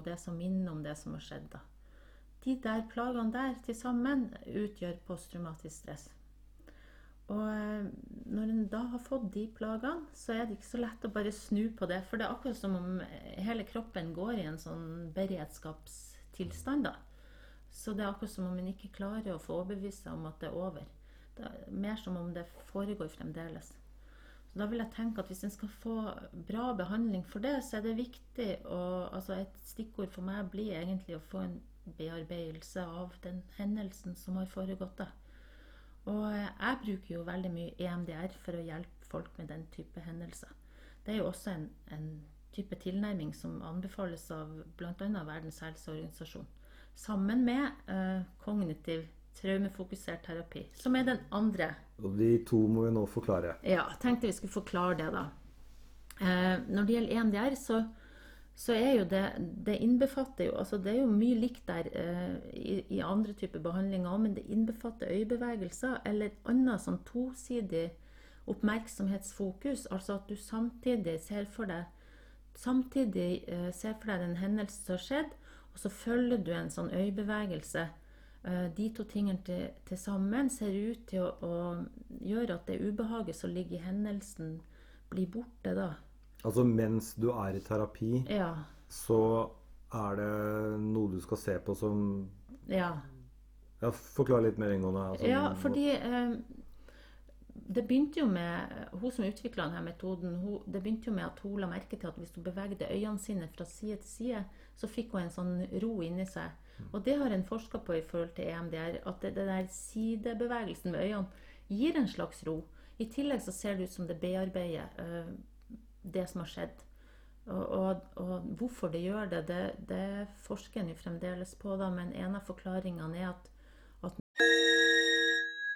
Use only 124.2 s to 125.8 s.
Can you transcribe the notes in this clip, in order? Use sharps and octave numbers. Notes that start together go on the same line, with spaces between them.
E4 A#4 F5 G#6 A#6